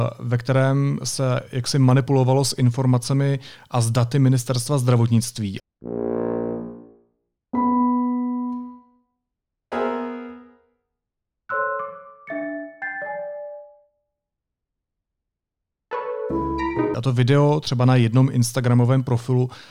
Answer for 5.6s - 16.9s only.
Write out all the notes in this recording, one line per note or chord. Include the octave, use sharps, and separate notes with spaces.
A#1
B3 B5
B3 G#4 A#4 C5 E5 G#5
A4 C5 C#5 C6 E6 F#6
D6
D4 E5 A6 C#7
G5 G6 A6 C7
D5 G#5
A4 B4 C#5
C#2 A3 E4
A#5 B6 D7
B2 D#4 G#4